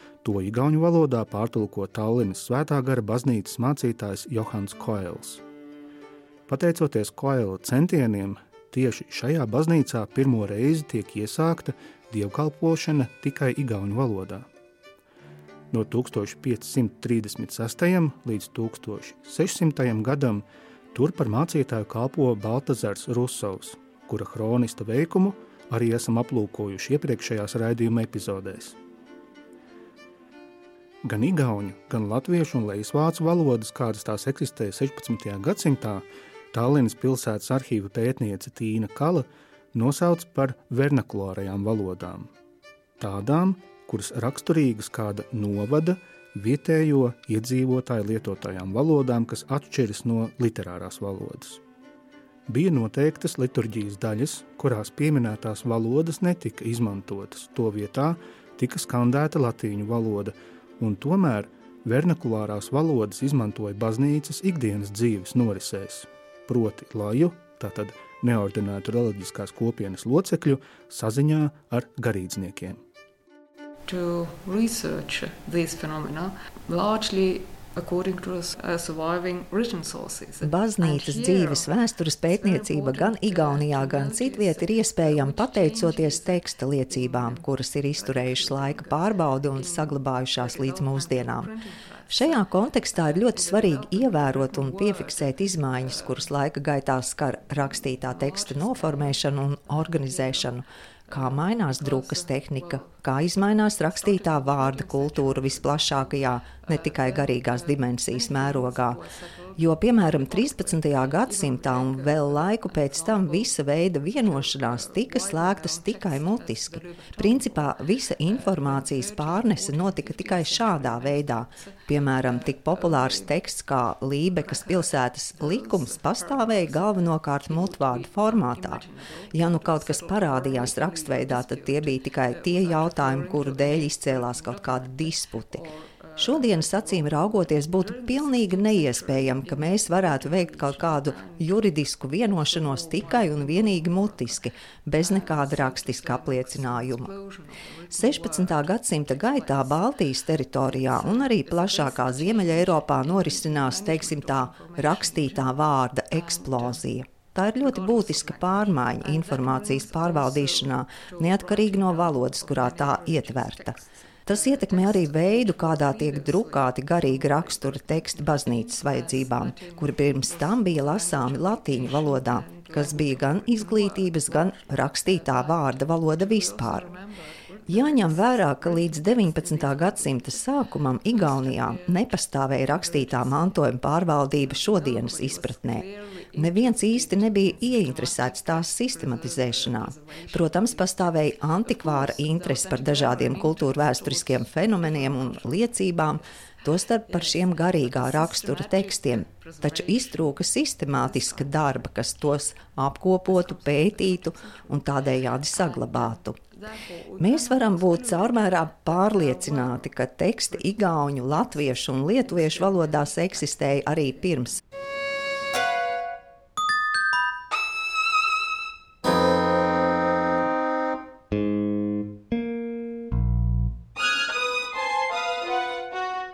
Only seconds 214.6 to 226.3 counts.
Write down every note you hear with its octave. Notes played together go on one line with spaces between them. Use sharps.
C#5
B4 F5 F#5
D#6
A6
G6
B5
E6
F2 B3 C4 D#4
G#2
A#3
A#1
D#6 F6 F#6 G#6
B4 D#6
C5 G#5 A5 C6 C7
B4 F5 D#6
F4 B4 F#5
F#4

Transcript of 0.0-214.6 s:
to Igaunu valodā pārtulko Tallinas svētā gara baznīcas mācītājs Johans Koels. Pateicoties Koela centieniem, tieši šajā baznīcā pirmo reizi tiek iesākta dievkalpošana tikai Igaunu valodā. No 1536. līdz 1600. gadam tur par mācītāju kalpo Baltazars Rusovs, kura kronista veikumu arī esam aplūkojuši iepriekšējās raidījuma epizodēs. Gan igauņu, gan latviešu un leisvācu valodas, kādas tās eksistēja 16. gadsimtā, Tallinas pilsētas arhīva pētniece Tīna Kala nosauc par vernakulārajām valodām. Tādām, kuras raksturīgas kāda novada vietējo iedzīvotāju lietotajām valodām, kas atšķiras no literārās valodas. Bija noteiktas liturģijas daļas, kurās pieminētās valodas netika izmantotas. To vietā tika skandēta latīņu valoda, un tomēr vernakulārās valodas izmantoja baznīcas ikdienas dzīves norisēs, proti laju, tātad neordinētu reliģiskās kopienas locekļu saziņā ar garīdzniekiem. To research these phenomena largely Baznīcas dzīves vēstures pētniecība gan Igaunijā, gan citviet ir iespējama pateicoties teksta liecībām, kuras ir izturējušas laika pārbaudi un saglabājušās līdz mūsdienām. Šajā kontekstā ir ļoti svarīgi ievērot un piefiksēt izmaiņas, kuras laika gaitā skar rakstītā teksta noformēšanu un organizēšanu, kā mainās drukas tehnika, kā izmainās rakstītā vārda kultūra visplašākajā, ne tikai garīgās dimensijas mērogā. Jo, piemēram, 13. gadsimtā un vēl laiku pēc tam visa veida vienošanās tika slēgtas tikai mutiski. Principā visa informācijas pārnese notika tikai šādā veidā. Piemēram, tik populārs teksts kā Lībekas pilsētas likums pastāvēja galvenokārt mutvārdu formātā. Ja nu kaut kas parādījās rakstveidā, tad tie bija tikai tie jautājumi, kuru dēļ izcēlās kaut kādi disputi. Šodienas acīm raugoties, būtu pilnīgi neiespējami, ka mēs varētu veikt kaut kādu juridisku vienošanos tikai un vienīgi mutiski, bez nekāda rakstiska apliecinājuma. 16. gadsimta gaitā Baltijas teritorijā un arī plašākā Ziemeļa Eiropā norisinās, teiksim tā, rakstītā vārda eksplozija. Tā ir ļoti būtiska pārmaiņa informācijas pārvaldīšanā, neatkarīgi no valodas, kurā tā ietverta. Tas ietekmē arī veidu, kādā tiek drukāti garīgi rakstura teksti baznīcas vajadzībām, kuri pirms tam bija lasāmi latīņu valodā, kas bija gan izglītības, gan rakstītā vārda valoda vispār. Jāņem vērā, ka līdz 19. gadsimta sākumam Igaunijā nepastāvēja rakstītā mantojuma pārvaldība šodienas izpratnē. Neviens īsti nebija ieinteresēts tās sistematizēšanā. Protams, pastāvēja antikvāra interese par dažādiem kultūra vēsturiskiem fenomeniem un liecībām, tostarp par šiem garīgā rakstura tekstiem, taču iztrūka sistemātiska darba, kas tos apkopotu, pētītu un tādējādi saglabātu. Mēs varam būt caurmērā pārliecināti, ka teksti igauņu, latviešu un lietuviešu valodās eksistēja arī pirms